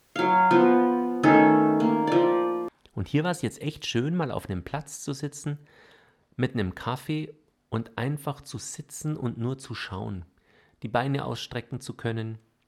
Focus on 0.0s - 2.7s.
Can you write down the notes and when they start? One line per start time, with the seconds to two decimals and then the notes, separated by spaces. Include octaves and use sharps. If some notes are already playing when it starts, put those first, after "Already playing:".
0.16 F#3 F5
0.51 F3 B3
1.23 D#3 A3 C#4 A4
1.80 A#3
2.07 F3 D5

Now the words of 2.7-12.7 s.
Und hier war es jetzt echt schön, mal auf einem Platz zu sitzen, mit einem Kaffee und einfach zu sitzen und nur zu schauen. Die Beine ausstrecken zu können,